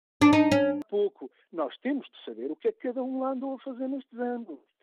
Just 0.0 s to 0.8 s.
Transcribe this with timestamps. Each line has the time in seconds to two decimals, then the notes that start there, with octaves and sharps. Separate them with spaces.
0.22 D4
0.33 D#4
0.52 C#4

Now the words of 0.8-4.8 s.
pouco. Nós temos de saber o que é que cada um lá andou a fazer nestes anos.